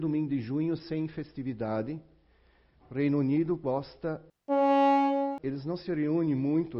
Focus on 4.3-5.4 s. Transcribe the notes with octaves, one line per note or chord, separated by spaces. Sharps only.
C#4